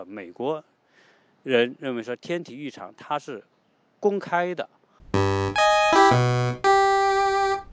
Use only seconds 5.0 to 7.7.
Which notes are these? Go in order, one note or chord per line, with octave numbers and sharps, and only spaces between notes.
G2
D#5 G#5
E4 G4
B2
G4